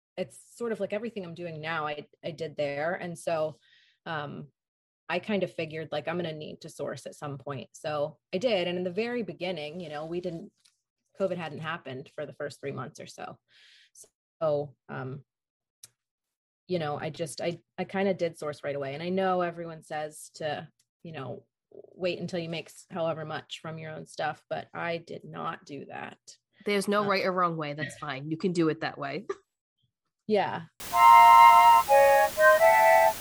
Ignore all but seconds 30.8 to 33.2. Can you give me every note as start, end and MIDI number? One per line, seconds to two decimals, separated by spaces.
30.93 31.79 77
30.93 31.79 82
30.93 31.79 84
30.93 31.79 88
31.89 32.25 73
31.89 32.25 75
31.89 32.25 80
32.38 32.58 75
32.38 32.58 84
32.38 32.58 91
32.60 33.07 76
32.60 33.07 78
32.60 33.07 79
32.60 33.07 81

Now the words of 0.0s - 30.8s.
it's sort of like everything I'm doing now, I, I did there. And so, um, I kind of figured like I'm going to need to source at some point. So I did. And in the very beginning, you know, we didn't, COVID hadn't happened for the first three months or so. So, um, you know, I just I I kind of did source right away. And I know everyone says to, you know, wait until you make however much from your own stuff, but I did not do that. There's no um, right or wrong way. That's fine. You can do it that way. yeah.